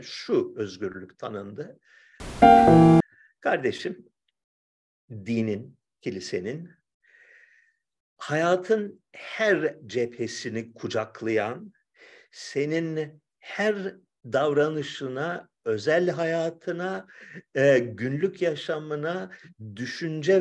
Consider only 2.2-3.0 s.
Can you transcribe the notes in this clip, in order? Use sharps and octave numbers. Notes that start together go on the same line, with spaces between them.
A#3 F5 G5
E3